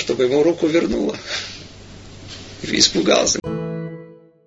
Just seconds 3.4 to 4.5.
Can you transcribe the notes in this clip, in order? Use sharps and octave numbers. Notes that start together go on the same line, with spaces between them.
E3 A3 E4 B4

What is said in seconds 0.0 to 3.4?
чтобы ему руку вернуло. Испугался,